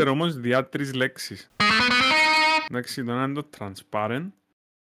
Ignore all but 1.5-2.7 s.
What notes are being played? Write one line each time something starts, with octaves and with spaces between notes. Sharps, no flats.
G#3
A3
B3
B3
C4
D#4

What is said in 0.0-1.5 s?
leader όμως διά τρεις λέξεις.